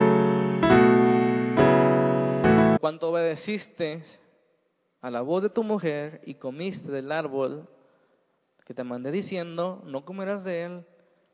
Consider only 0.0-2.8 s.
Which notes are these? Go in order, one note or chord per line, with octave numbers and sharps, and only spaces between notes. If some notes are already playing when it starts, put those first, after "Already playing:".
Already playing: C#3 F#3 A3 A4
E4
B2 A3 F#4
C#3 F#3 B3 E4
A2 E3 A3 F#4
E4